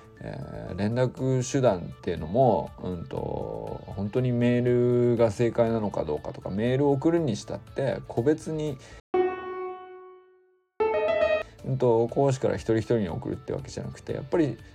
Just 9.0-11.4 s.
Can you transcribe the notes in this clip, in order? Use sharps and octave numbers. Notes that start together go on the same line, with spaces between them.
F#4
A4
D#5
E5
D#5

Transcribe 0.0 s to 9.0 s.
えー、連絡手段っていうのも、うんと、本当にメールが正解なのかどうかとかメールを送るにしたって個別に、